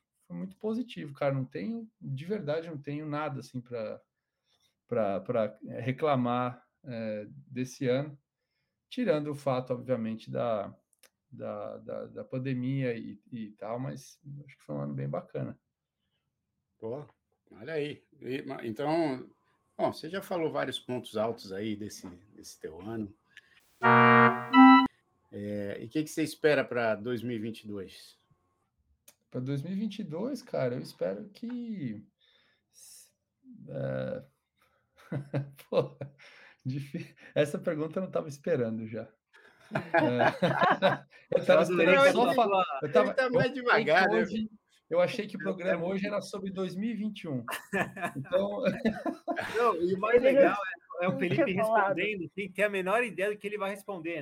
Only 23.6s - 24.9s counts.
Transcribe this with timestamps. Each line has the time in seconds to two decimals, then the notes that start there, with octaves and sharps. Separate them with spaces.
23.83 B2 A#3 A#4
24.53 C4 B5 E6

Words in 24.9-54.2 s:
É, e o que, que você espera para 2022? Para 2022, cara, eu espero que. É... Pô, essa pergunta eu não estava esperando já. É. eu estava esperando só falar. Eu tava, tá mais devagar, né? Hoje, eu achei que o programa hoje era sobre 2021. Então. Não, e o mais legal é, é o Felipe respondendo sem ter a menor ideia do que ele vai responder,